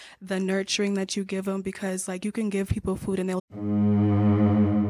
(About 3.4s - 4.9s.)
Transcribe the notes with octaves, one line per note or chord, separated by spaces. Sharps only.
G#2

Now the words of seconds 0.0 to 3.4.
the nurturing that you give them, because like you can give people food and they'll